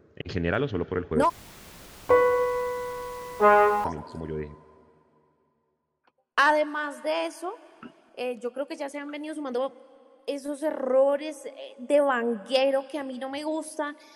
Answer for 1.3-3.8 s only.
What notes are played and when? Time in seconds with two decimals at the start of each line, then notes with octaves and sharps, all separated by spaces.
2.09 B4 C#6
3.41 G#3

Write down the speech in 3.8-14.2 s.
también, como yo dije? Además de eso, eh, yo creo que ya se han venido sumando esos errores eh, de Vanguero que a mí no me gustan